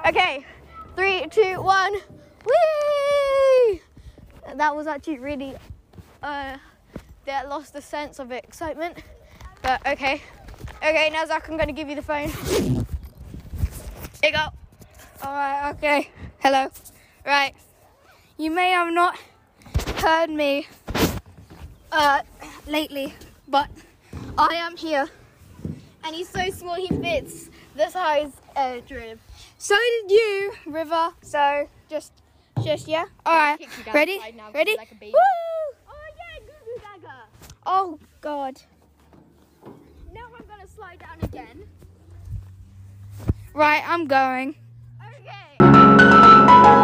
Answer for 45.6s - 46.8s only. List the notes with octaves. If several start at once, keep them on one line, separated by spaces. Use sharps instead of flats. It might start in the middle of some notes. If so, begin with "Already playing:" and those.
Already playing: C#2 C#3 F#3 E6
E6
F#6
E6
E6
B5
G#5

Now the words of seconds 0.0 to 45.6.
yeah. Okay, three, two, one, whee! That was actually really, uh, that lost the sense of excitement. But okay, okay, now Zak, I'm gonna give you the phone. Here you go. Alright, okay. Hello. Right. You may have not heard me uh lately, but I am here. And he's so small, he fits the size uh, drip. So did you, River. So just just yeah. You down Ready? the slide now 'cause Ready? like. Woo! Oh yeah, Goo Goo Gaga. Oh god. Now I'm gonna slide down again. Right, I'm going. Okay.